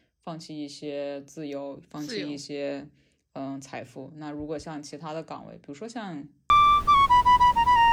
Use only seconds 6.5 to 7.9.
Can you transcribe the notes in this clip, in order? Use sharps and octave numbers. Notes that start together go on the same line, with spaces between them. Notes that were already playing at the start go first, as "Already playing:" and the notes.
Already playing: D6
D6
C#6
B5
B5
B5
A#5
B5
A#5